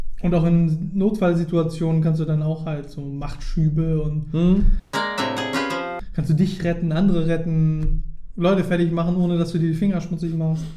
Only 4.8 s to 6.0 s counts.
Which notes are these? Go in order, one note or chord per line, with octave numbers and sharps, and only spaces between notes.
G#3 A#3 A#4 D5
A2 C3 D4 E5
G#4 F#5
C#4 F4 G4 B4
F3 C5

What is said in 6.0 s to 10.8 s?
kannst du dich retten, andere retten, Leute fertig machen, ohne dass du dir die Finger schmutzig machst.